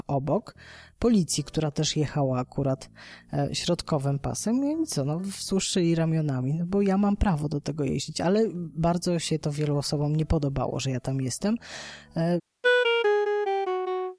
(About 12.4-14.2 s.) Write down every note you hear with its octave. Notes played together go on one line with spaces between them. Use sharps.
B4
A#4
G#4
G#4
G4
F#4
F#4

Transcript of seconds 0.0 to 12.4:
obok, policji, która też jechała akurat e, środkowym pasem i co, no wzruszyli ramionami, no bo ja mam prawo do tego jeździć, ale bardzo się to wielu osobom nie podobało, że ja tam jestem. E,